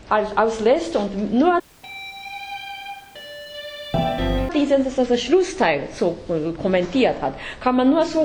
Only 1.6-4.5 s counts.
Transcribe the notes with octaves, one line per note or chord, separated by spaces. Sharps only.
G5
D5
E3 B3 E5 G5
G1 F3 C4 E5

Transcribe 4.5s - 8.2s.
diesen das Schlussteil so kommentiert hat, kann man nur so